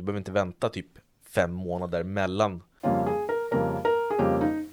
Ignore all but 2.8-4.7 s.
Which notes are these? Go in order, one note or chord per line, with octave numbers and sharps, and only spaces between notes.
F2 C#3 G3 A#3 C#4 F4
G#4
A#4
F2 C#3 G3 A#3 C#4 A#4
A#4
G#4
F2 C#3 G3 A#3 C#4 G4
D#4